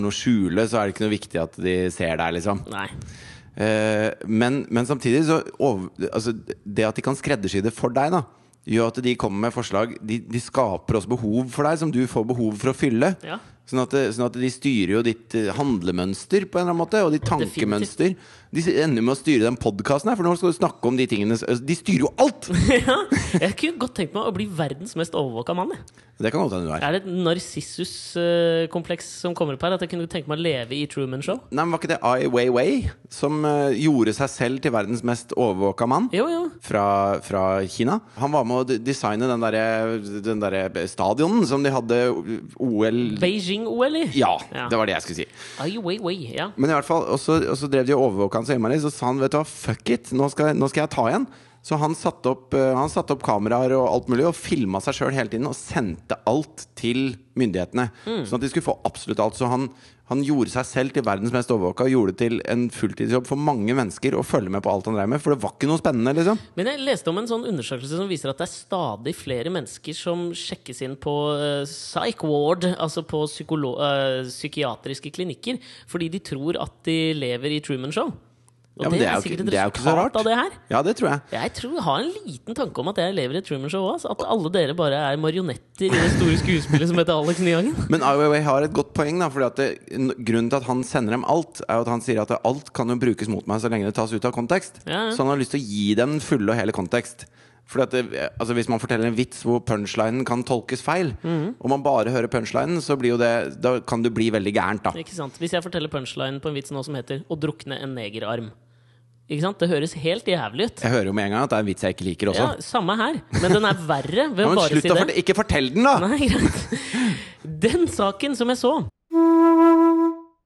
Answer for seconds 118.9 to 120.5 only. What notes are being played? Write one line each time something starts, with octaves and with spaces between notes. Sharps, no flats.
E4